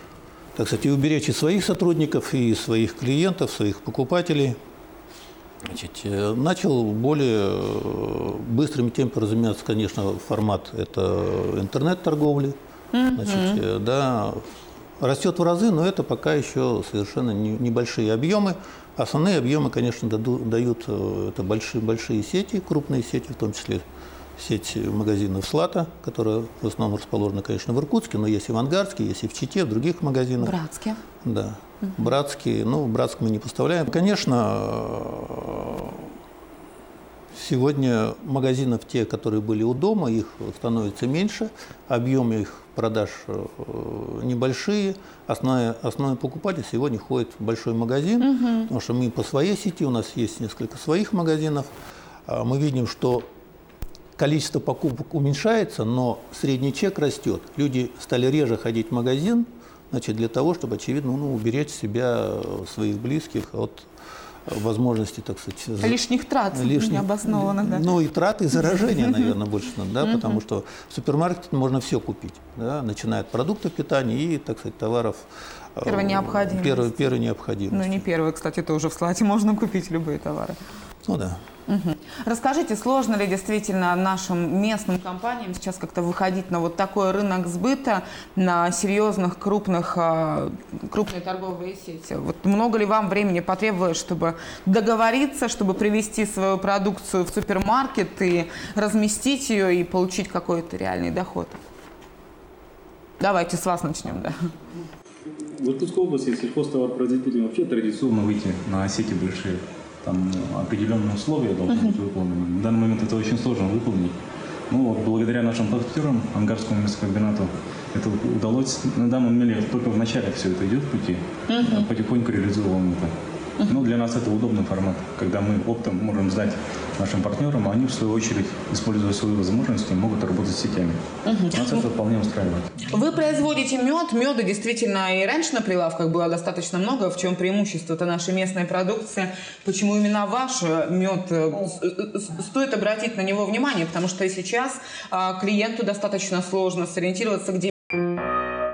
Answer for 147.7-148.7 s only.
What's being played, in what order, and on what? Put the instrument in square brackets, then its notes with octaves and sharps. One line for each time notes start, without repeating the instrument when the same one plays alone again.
[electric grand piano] F3 D7
[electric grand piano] B1 [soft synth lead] D#5